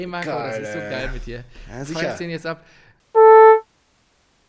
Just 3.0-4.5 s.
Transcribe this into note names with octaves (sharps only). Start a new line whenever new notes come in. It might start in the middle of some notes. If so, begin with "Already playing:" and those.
A4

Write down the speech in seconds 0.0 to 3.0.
Ey, Marco, geil, das ist so geil mit dir. Ja, du feierst ihn jetzt ab.